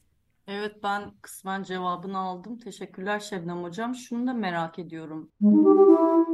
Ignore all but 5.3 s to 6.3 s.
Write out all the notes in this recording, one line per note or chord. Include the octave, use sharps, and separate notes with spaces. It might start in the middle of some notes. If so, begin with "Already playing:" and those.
G#3
D#4
G4
G4
E4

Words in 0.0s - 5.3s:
Evet ben kısmen cevabını aldım. Teşekkürler Şebnem Hocam. Şunu da merak ediyorum.